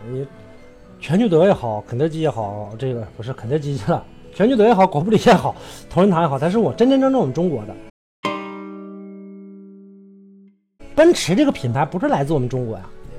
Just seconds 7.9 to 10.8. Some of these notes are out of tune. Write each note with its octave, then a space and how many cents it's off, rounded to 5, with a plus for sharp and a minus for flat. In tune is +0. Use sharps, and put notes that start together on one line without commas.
G3 +0 D#4 +0 C6 +0